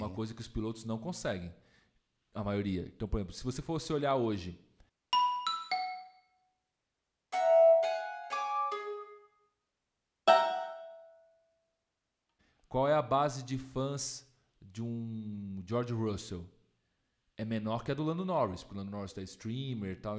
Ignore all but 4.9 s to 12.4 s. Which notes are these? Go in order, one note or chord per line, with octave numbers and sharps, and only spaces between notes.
B5
E6
F#5
E5 F#5 A#5
F5 F#5 G#5
C#5 G#5 D6
G#4
E5 F#5 G5 A#5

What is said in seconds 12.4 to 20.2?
qual é a base de fãs de um George Russell? é menor que a do Lando Norris. Porque o Lando Norris é streamer e tal.